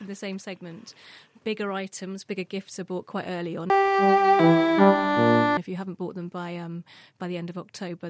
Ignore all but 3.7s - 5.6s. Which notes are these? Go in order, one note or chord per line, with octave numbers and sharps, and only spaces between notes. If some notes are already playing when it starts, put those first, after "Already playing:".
Already playing: G4
G3
E3 E4
G3 D4
A#2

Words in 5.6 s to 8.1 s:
If you haven't bought them by um, by the end of October,